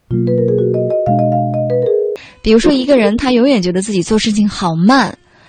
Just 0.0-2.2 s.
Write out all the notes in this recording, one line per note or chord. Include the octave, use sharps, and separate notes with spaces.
B2 F#3 A#3 F4
B4
A#4
G#4
F#4
D#5
D#5
B2 G#3 D4 F5
D#5
F5
D#5
B4
A#4
G#4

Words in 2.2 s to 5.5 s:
比如说，一个人他永远觉得自己做事情好慢、